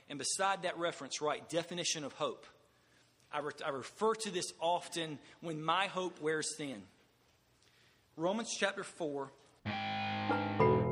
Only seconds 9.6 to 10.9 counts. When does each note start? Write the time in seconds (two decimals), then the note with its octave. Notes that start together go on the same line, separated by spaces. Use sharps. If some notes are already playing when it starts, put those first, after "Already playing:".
9.67 G#2 G5
10.29 D4 B4 A#5
10.60 E1 F#4 A4 B5 C7